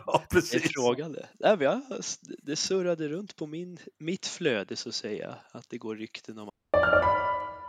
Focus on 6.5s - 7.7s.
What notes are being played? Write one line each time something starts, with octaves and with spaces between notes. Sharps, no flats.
D5
F6
D5
B5